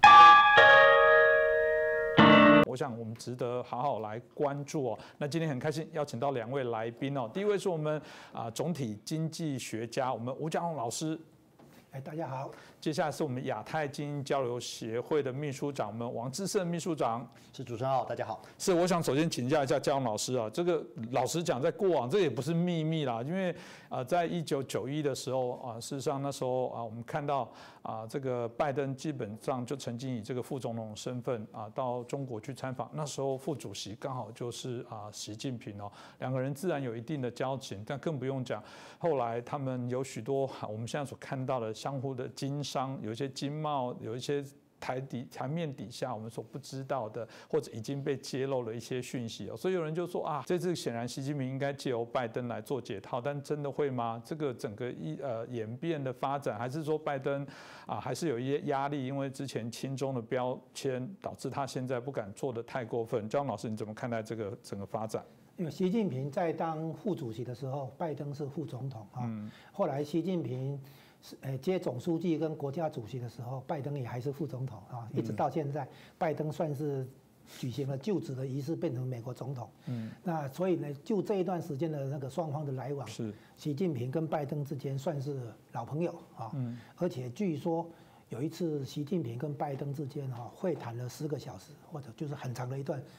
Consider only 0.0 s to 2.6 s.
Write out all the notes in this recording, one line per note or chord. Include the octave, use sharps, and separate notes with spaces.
G#5 D6
A#4 C#5 D#5
D#3 A3 D4 D#4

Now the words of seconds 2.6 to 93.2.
我想我们值得好好来关注哦。那今天很开心邀请到两位来宾哦，第一位是我们啊总体经济学家，我们吴家宏老师。哎，大家好。接下来是我们亚太精英交流协会的秘书长，我们王志胜秘书长。是主持人好，大家好。是，我想首先请教一下嘉荣老师啊，这个老实讲，在过往这也不是秘密啦，因为啊，在一九九一的时候啊，事实上那时候啊，我们看到啊，这个拜登基本上就曾经以这个副总统身份啊，到中国去参访，那时候副主席刚好就是啊习近平哦，两个人自然有一定的交情，但更不用讲，后来他们有许多我们现在所看到的。相互的经商，有一些经贸，有一些台底台面底下我们所不知道的，或者已经被揭露了一些讯息哦。所以有人就说啊，这次显然习近平应该借由拜登来做解套，但真的会吗？这个整个一呃演变的发展，还是说拜登啊还是有一些压力？因为之前亲中的标签导致他现在不敢做的太过分。张老师，你怎么看待这个整个发展？因为习近平在当副主席的时候，拜登是副总统啊。后来习近平。是诶，接总书记跟国家主席的时候，拜登也还是副总统啊，一直到现在，拜登算是举行了就职的仪式，变成美国总统。嗯，那所以呢，就这一段时间的那个双方的来往，是习近平跟拜登之间算是老朋友啊。嗯，而且据说有一次习近平跟拜登之间哈会谈了十个小时，或者就是很长的一段